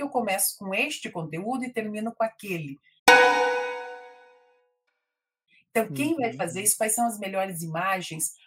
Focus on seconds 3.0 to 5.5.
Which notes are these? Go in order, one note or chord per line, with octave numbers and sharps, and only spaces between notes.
B4 F#5 G#5 A#5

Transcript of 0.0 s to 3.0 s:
eu começo com este conteúdo e termino com aquele?